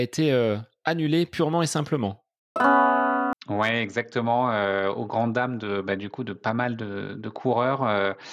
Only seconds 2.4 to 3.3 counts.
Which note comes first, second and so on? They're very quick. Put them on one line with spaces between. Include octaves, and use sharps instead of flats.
E5 B3 C#4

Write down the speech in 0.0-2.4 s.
été annulé purement et simplement.